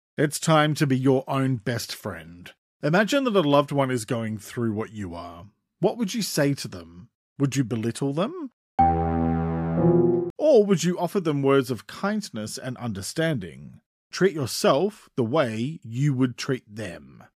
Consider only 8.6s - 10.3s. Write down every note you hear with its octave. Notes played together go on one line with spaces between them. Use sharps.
E2 G5
B2 E3 F3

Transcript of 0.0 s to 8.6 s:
It's time to be your own best friend. Imagine that a loved one is going through what you are. What would you say to them? Would you belittle them?